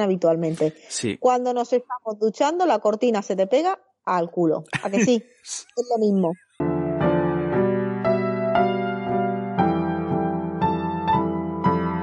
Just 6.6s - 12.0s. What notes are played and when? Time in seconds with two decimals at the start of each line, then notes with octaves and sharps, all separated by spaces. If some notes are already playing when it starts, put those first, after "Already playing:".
Already playing: E2 D3 F3 E5
7.01 E2 D3 F3 D5
7.52 B2 G3
8.04 B2 G3 E5
8.55 B2 G3 F5
9.06 B2 G3
9.58 F2 E3 G3 G5
10.10 F2 E3 G3
10.61 F2 E3 G3 A5
11.08 A5
11.13 F2 E3 G3 B5
11.64 F2 E3 G3 B5